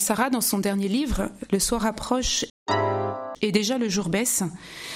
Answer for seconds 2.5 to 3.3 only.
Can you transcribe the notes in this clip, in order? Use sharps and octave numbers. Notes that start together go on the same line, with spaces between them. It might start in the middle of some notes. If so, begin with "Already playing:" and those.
G#2 C4 D4 E4 F4 G4 A#5 B5